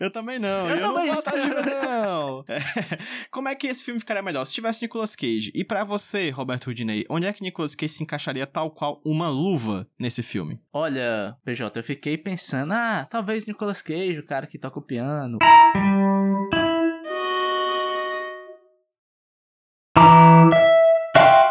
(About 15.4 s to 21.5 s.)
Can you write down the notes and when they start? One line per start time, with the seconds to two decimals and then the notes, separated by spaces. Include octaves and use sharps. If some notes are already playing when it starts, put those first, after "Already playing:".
15.41 E4 A#5
15.75 G3
16.53 E4
17.07 F#4 D#5
19.97 E3 E4 A#5 D6
20.52 E5
21.15 F#4 E5 F5 G5 C6